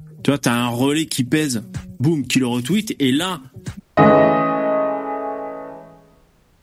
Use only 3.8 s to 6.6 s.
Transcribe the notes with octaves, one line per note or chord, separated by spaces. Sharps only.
E3 G#3 A3 C#4 D#5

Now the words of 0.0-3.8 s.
Tu vois, t'as un relais qui pèse, boum, qui le retweet, et là,